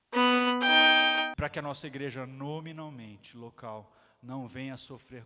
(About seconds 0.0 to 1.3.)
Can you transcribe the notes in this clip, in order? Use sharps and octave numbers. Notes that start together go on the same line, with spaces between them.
B3 B5
D#4 G5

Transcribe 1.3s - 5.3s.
para que a nossa igreja nominalmente, local, não venha sofrer